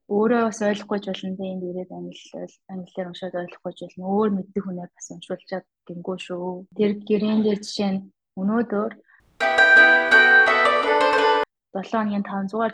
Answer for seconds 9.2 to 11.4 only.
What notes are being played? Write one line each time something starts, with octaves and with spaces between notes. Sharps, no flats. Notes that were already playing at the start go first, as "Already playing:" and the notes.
B3 E4 G4 G5
G5
B3 E4 G4 G5
B3 F#4 A4 G5
B3 F#4 A4 E5
D5
D4 A4 B4
C5
C5
D4 A4 B4